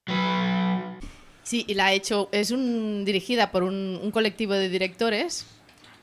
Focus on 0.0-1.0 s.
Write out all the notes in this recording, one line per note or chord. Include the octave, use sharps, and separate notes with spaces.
F#3 B4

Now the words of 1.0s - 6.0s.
Sí, y la ha hecho, es un, dirigida por un, un colectivo de directores